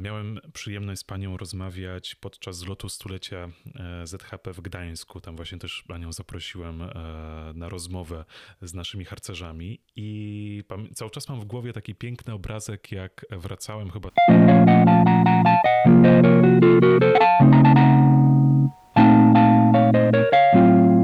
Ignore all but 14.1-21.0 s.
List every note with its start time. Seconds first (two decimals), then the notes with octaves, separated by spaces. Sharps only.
14.18 F5
14.28 A#2 F3 A3 C#4 F4 C5 D#5
14.48 C#5 F5
14.67 D#5 F#5
14.87 F5 A5
15.06 F#5 A#5
15.26 F#5 A#5
15.45 F5 A5
15.64 D#5 F#5
15.85 C3 F3 A#3 F4
16.04 C5 D#5
16.24 A#4 C#5
16.43 F#4
16.62 F4 A4
16.82 F#4 A#4
17.01 A4 C5
17.15 F#5
17.20 F5 A5
17.40 C#3 A3 C4 D#4
17.53 A#5
17.65 A5
17.76 F#5 A#5
18.96 A#2 A3 C4 D#4 F5 A5
19.35 F5 A5
19.74 C#5 F5
19.94 C5 D#5
20.13 A#4 C#5
20.32 C#5 F5
20.53 A2 F#3 C4 F4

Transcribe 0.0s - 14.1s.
miałem przyjemność z panią rozmawiać podczas zlotu stulecia e, ZHP w Gdańsku. Tam właśnie też panią zaprosiłem na rozmowę z naszymi harcerzami i cały czas mam w głowie taki piękny obrazek, jak wracałem chyba